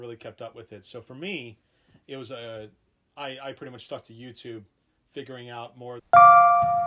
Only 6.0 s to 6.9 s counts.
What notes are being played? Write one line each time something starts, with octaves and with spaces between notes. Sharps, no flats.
F5 D6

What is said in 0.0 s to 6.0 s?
really kept up with it. So for me, it was a I I pretty much stuck to YouTube, figuring out more of